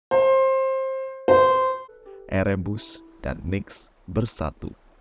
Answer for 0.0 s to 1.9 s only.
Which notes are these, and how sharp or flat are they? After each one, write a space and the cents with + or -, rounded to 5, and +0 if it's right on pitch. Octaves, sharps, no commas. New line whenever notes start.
C5 +20
C5 -15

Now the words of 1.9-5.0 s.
Erebus dan Nyx bersatu